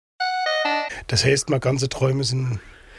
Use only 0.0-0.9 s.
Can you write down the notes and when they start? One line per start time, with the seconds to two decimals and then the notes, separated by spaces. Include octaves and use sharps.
0.20 F#5
0.46 D#5
0.65 D4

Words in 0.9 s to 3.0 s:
Das heißt, meine ganze Träume sind